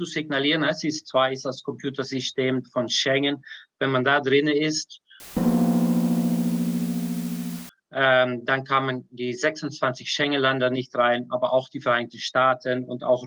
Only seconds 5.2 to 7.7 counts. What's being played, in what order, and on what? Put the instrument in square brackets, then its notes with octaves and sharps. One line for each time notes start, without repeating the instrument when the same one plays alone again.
[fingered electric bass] F3 A#3 B3